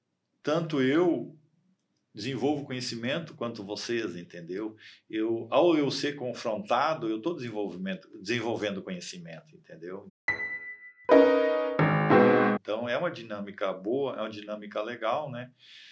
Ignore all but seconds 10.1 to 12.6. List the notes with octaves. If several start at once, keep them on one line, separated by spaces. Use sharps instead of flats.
B6
C#4 D#4 A#4 B4
G#1
G#2 B2 C4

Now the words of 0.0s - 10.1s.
tanto eu desenvolvo conhecimento quanto vocês, entendeu? Eu, ao eu ser confrontado, eu estou desenvolvendo conhecimento, entendeu?